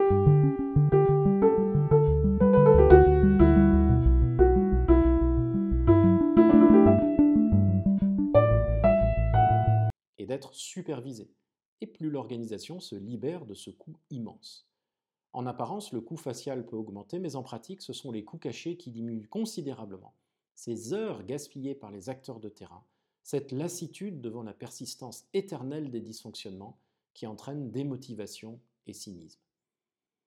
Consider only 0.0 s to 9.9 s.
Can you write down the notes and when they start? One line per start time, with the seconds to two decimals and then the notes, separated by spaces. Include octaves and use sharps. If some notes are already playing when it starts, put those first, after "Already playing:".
Already playing: G4
0.10 G2
0.26 D3
0.43 C#4
0.59 C#4
0.76 D3
0.92 D3 G4
1.09 D3
1.25 G3
1.42 C#4 A4
1.58 G3
1.75 D3
1.91 D3 A4
2.07 D2
2.24 G3
2.40 G3 B4
2.53 D3 B4
2.66 A4
2.74 D2 G4
2.90 D2 F#4
3.06 D2
3.23 G3
3.39 D2 E4
3.56 G3
3.73 D2
3.89 B2
4.05 B1
4.22 B2
4.38 B1 F#4
4.56 G3
4.72 B1
4.88 B1 E4
5.05 B1
5.21 B1
5.37 B2
5.54 G3
5.71 B1
5.87 G2 E4
6.04 F#3
6.21 D4
6.36 A3 E4
6.49 A3 D4
6.61 E4
6.70 A3 G4
6.86 G2 E5
7.02 D4
7.19 D4
7.35 A3
7.52 G2
7.68 F#3
7.86 G3
8.02 G3
8.18 D4
8.34 A2 D5
8.51 A1
8.68 A1
8.84 G3 E5
9.01 A1
9.17 A1
9.33 A2 F#5
9.50 A2
9.67 A2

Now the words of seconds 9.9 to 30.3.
et d'être supervisé, et plus l'organisation se libère de ce coût immense. En apparence, le coût facial peut augmenter, mais en pratique, ce sont les coûts cachés qui diminuent considérablement. Ces heures gaspillées par les acteurs de terrain, cette lassitude devant la persistance éternelle des dysfonctionnements qui entraînent démotivation et cynisme.